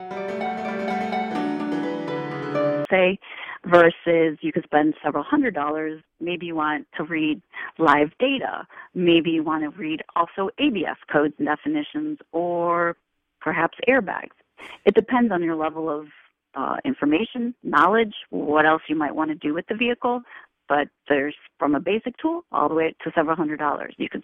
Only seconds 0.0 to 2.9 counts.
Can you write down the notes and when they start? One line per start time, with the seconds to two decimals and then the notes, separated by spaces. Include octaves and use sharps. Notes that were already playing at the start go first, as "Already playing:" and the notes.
Already playing: F#3 F#5
0.11 G3
0.17 D5
0.28 A3
0.41 G3 F#5
0.57 A3
0.65 G3 D5
0.79 A3
0.88 G3 F#5
1.01 A3
1.12 G3 F#5
1.31 E3
1.35 F#3 D4
1.60 D4
1.72 E3
1.83 B4
2.07 D3 B4
2.31 C#3 D4
2.42 D3
2.55 D5